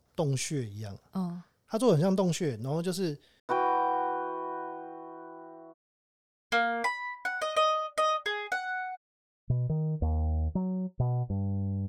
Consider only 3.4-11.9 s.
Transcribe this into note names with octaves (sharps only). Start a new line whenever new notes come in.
E3 F#4 B4 G5
A#3
B5
F#5
D#5
D#5
D#5
G#4
F#5
B2
D#3
D#2
F#3
B2
G2